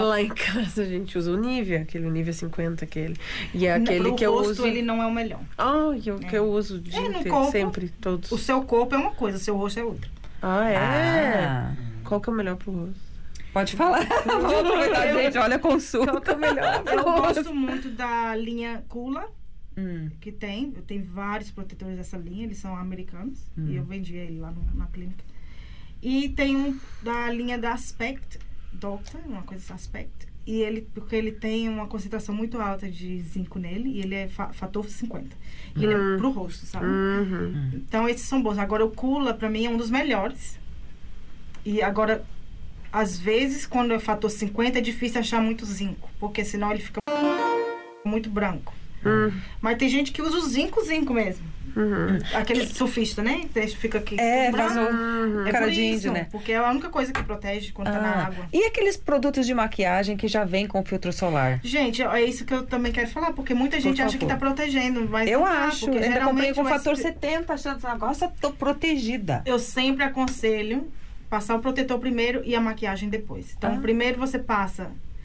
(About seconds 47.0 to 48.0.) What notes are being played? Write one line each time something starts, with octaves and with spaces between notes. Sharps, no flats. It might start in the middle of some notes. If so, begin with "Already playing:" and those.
D4
F4
A#4